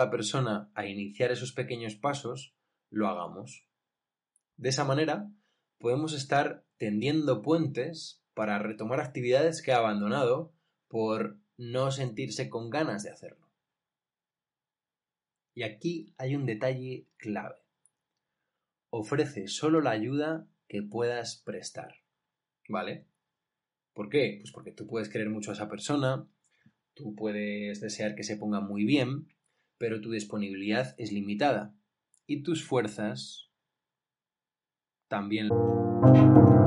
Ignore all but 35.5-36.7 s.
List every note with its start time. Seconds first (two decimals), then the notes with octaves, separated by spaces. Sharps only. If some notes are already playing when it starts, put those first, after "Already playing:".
Already playing: G2 A#2
36.02 G#2 C3
36.19 G#2
36.36 G2 A#2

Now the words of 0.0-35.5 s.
la persona a iniciar esos pequeños pasos, lo hagamos. De esa manera, podemos estar tendiendo puentes para retomar actividades que ha abandonado por no sentirse con ganas de hacerlo. Y aquí hay un detalle clave. Ofrece solo la ayuda que puedas prestar. ¿Vale? ¿Por qué? Pues porque tú puedes querer mucho a esa persona, Tú puedes desear que se ponga muy bien, pero tu disponibilidad es limitada y tus fuerzas también